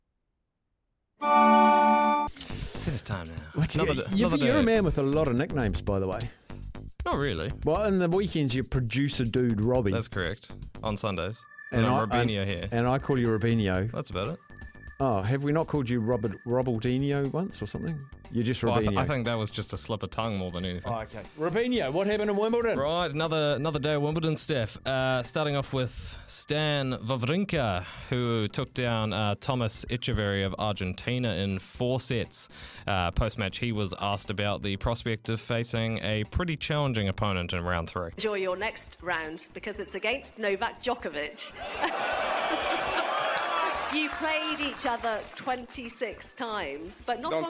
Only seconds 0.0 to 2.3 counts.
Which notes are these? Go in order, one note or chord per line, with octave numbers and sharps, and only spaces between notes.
A3 D4 F#4 F#5 D6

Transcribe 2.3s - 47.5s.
Tennis time now. What you, Another- you, another you're a man with a lot of nicknames, by the way. Not really. Well, in the weekends, you're producer dude Robbie. That's correct. On Sundays. And, I- I'm Robinho and- here. And I call you Rubinho. That's about it. Oh, have we not called you Robert Robaldinho once or something? You're just Well, I, th- I think that was just a slip of tongue more than anything. Oh, okay. Robinho, what happened in Wimbledon? Right, another another day of Wimbledon, Steph. Uh, starting off with Stan Wawrinka, who took down uh, Tomás Etcheverry of Argentina in four sets. Uh, Post match, he was asked about the prospect of facing a pretty challenging opponent in round three. Enjoy your next round because it's against Novak Djokovic. You've played each other 26 times, but not on grass.